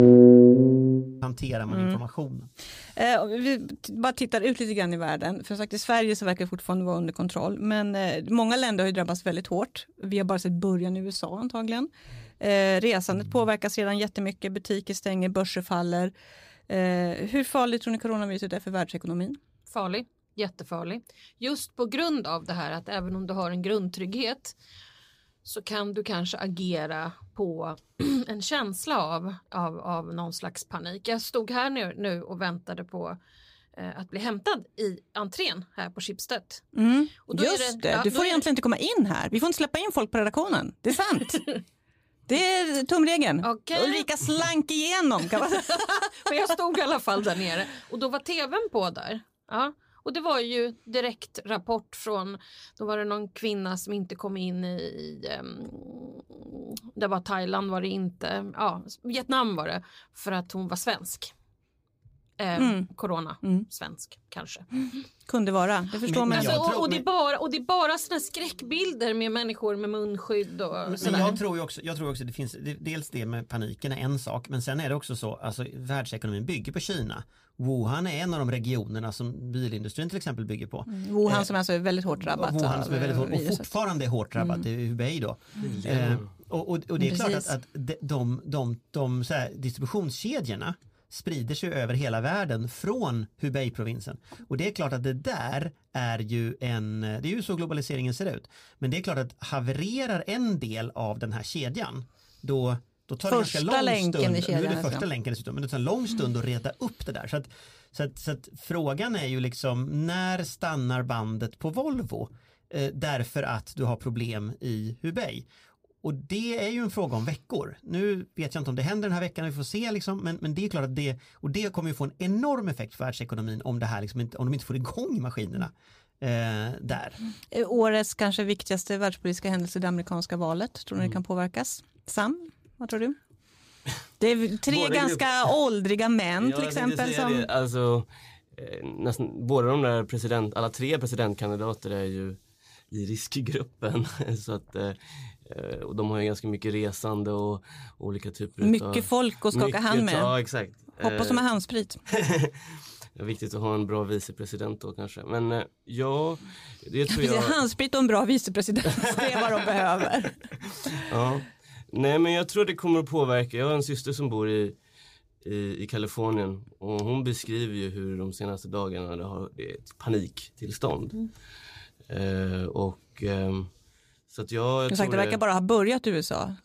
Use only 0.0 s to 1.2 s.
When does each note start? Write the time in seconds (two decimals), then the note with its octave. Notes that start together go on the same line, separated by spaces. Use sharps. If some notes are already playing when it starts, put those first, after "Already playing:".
Already playing: B2
0.54 C3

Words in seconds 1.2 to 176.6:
hanterar man mm. informationen. Eh, vi bara tittar ut lite grann i världen, för sagt i Sverige så verkar det fortfarande vara under kontroll, men eh, många länder har ju drabbats väldigt hårt. Vi har bara sett början i USA antagligen. Eh, resandet påverkas redan jättemycket, butiker stänger, börser faller. Eh, hur farligt tror ni coronaviruset är för världsekonomin? Farlig, jättefarlig. Just på grund av det här att även om du har en grundtrygghet så kan du kanske agera på en känsla av, av, av någon slags panik. Jag stod här nu, nu och väntade på eh, att bli hämtad i entrén här på Schibsted. Mm, just det, det. Ja, du får egentligen inte komma in här. Vi får inte släppa in folk på redaktionen. Det är sant. Det är tumregeln. Okay. Ulrika slank igenom. Men jag stod i alla fall där nere och då var tvn på där. Ja. Och det var ju direkt rapport från, då var det någon kvinna som inte kom in i, i um, det var Thailand var det inte, ja Vietnam var det, för att hon var svensk. Eh, mm. Corona, mm. svensk kanske. Kunde vara, det förstår man. Alltså, och, och, det är bara, och det är bara sådana skräckbilder med människor med munskydd och men, men jag tror ju också, jag tror också det finns, det, dels det med paniken är en sak, men sen är det också så, alltså världsekonomin bygger på Kina. Wuhan är en av de regionerna som bilindustrin till exempel bygger på. Mm. Wuhan eh, som alltså är väldigt hårt drabbat. Wuhan som är väldigt hårt, och fortfarande är hårt drabbat, mm. det är Hubei då. Eh, och, och, och, det är Precis. klart att, att de, de, de, de så här, distributionskedjorna sprider sig över hela världen från Hubei-provinsen. Och det är klart att det där är ju en, det är ju så globaliseringen ser ut. Men det är klart att havererar en del av den här kedjan, då då tar första det ganska lång stund, i kedjan, nu är det första länken dessutom, men det tar en lång stund att reda upp det där. Så, att, så, att, så att frågan är ju liksom, när stannar bandet på Volvo? Eh, därför att du har problem i Hubei. Och det är ju en fråga om veckor. Nu vet jag inte om det händer den här veckan, vi får se liksom, men, men det är klart att det, och det kommer ju få en enorm effekt för världsekonomin om det här liksom inte, om de inte får igång maskinerna eh, där. Eh, Årets kanske viktigaste världspolitiska händelse, det amerikanska valet. Tror ni Mm. det kan påverkas? Sam, vad tror du? Det är tre ganska åldriga män till exempel. Som, alltså, eh, nästan, båda de där president, alla tre presidentkandidater är ju i riskgruppen. så att, eh, eh, och de har ju ganska mycket resande och olika typer utav- mycket folk att skaka mycket, hand med. Ja exakt. Hoppas de har handsprit. Det är viktigt att ha en bra vicepresident då kanske. Men eh, ja, det tror jag. handsprit och en bra vicepresident, det är vad de behöver. Ja. Nej men jag tror det kommer att påverka. Jag har en syster som bor i, i, i Kalifornien och hon beskriver ju hur de senaste dagarna det har det är ett paniktillstånd. Eh, och ehm, så att jag, jag sagt, det verkar bara ha börjat i USA.